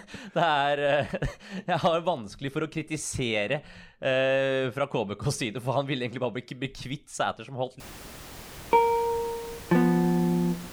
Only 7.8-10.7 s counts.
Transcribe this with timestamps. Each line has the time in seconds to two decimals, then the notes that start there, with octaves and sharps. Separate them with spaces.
8.73 A#4
9.71 F3 B3